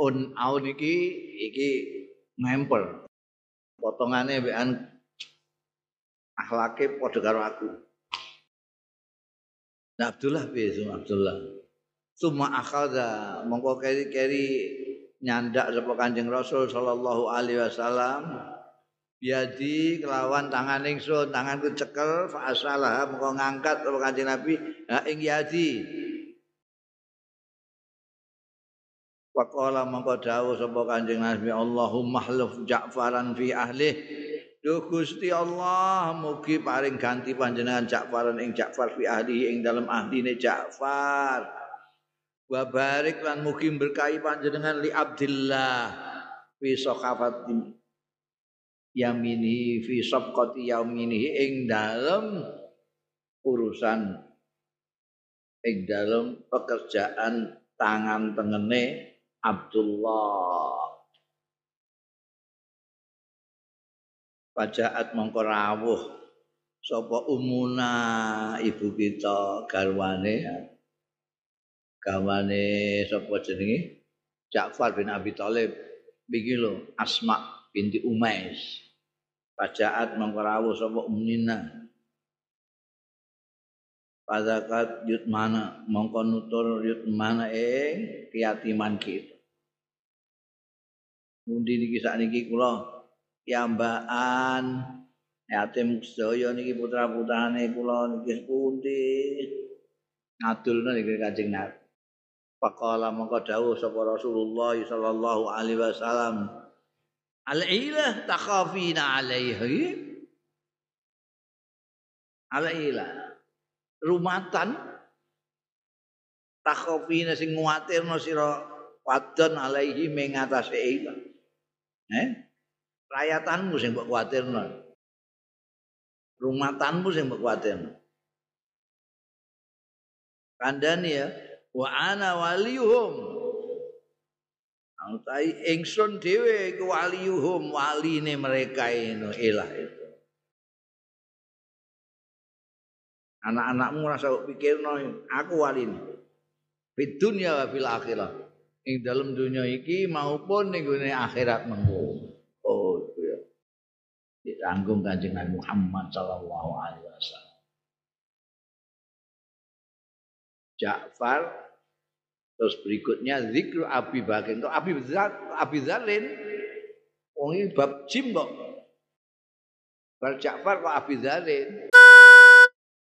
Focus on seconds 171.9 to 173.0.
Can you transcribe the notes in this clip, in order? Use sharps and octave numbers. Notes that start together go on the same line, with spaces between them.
B4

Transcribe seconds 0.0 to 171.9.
on aun iki iki member potongane mbekan akhlake padha karo aku. Nah, Abdullah piye Abdullah? Suma akhadha mongko keri-keri nyandak sapa Kanjeng Rasul sallallahu alaihi wasallam biadi kelawan tangan ingsun tanganku cekel fa asalah mongko ngangkat sapa Kanjeng Nabi ha ing yadi Waqala mangko dawuh sapa Kanjeng Nabi Allahumma hluf Ja'faran fi ahli. Duh Gusti Allah mugi paring ganti panjenengan Ja'faran ing Ja'far fi ahli ing dalam ahline Ja'far. Wa barik lan mugi berkahi panjenengan li Abdillah fi saqafati yamini fi sabqati yamini ing dalam urusan ing dalam pekerjaan tangan tengene Abdullah Pajaat mongko rawuh. Sapa umuna ibu kita garwane? Garwane sapa jenenge Ja'far bin Abi Thalib. Iki lho Asma binti Umais. Pajaat mongko rawuh sapa umnina. Padakat yut mana mongko nutur yut mana eh kiyatiman kita. Mundi niki sak niki kula kiambaan yatim sedaya niki putra-putrane kula niki pundi? Ngadulna niki Kanjeng Nabi. Faqala maka dawuh sapa Rasulullah sallallahu alaihi wasallam. Al-ilah takhafina alaihi. Al-ilah rumatan. Takhafina sing nguatirno sira wadon alaihi mengatasi ilah Eh rayatanmu sing mbok kuwatirno rumatanmu sing mbok kuwatirno kandhani ya wa ana waliyuhum Altai ingsun dhewe iku waliyuhum waline mereka ini ilah itu. Anak-anakmu rasa pikirno aku waline. Di dunia wa fil akhirah. Ing dalam dunia iki maupun ning akhirat mengko. Ditanggung kanjeng Muhammad sallallahu alaihi wasallam. Ja'far terus berikutnya zikru Abi Bakar untuk Abi Zar Abi Zarin wong ini bab jim kok. Bar Ja'far kok Abi Zarin